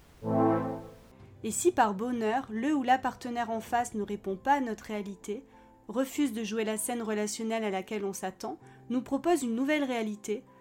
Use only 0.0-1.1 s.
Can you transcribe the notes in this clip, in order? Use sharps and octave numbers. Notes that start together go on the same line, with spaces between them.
A2 E3 A3 C4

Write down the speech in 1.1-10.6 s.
Et si par bonheur, le ou la partenaire en face ne répond pas à notre réalité, refuse de jouer la scène relationnelle à laquelle on s'attend, nous propose une nouvelle réalité,